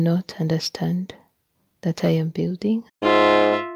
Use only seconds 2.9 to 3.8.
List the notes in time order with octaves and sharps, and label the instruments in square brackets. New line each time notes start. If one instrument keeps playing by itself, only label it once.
[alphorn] G#2 [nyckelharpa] F4 E5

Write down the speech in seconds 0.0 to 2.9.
not understand that I am building